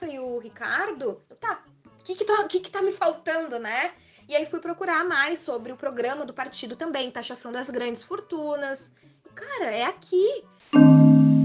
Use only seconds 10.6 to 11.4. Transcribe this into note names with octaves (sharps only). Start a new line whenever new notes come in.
D#3 A3 C4 D4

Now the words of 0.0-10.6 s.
e o Ricardo. Tá, o que que, tô, que que tá me faltando, né? E aí fui procurar mais sobre o programa do partido também, taxação das grandes fortunas. Cara, é aqui.